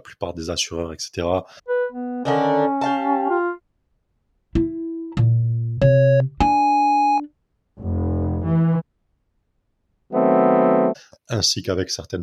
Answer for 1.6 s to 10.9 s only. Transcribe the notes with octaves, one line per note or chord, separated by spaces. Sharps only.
B4
B3
D3 D#3 C#4 D4
G4 F5 A5
F4
E4
A#2
C3 C#5
D4 G#5
F1
E3
D#3 F#3 A3 B3 C4